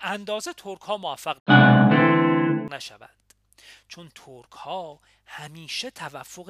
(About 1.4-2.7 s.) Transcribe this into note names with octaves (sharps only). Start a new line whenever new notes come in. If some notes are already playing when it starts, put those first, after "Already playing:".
B1 C3 G#3 D4 F#5 G#5
D3 E3 A3 C4